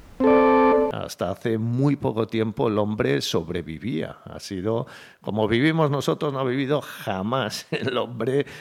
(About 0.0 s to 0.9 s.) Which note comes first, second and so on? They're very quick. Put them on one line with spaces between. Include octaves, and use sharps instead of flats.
C4 A4 D5